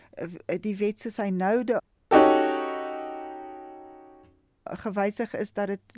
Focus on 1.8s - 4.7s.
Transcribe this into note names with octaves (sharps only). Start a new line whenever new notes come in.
C#4 D#4 F#4 G4 A4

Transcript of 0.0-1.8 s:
uh, die wet soos hy nou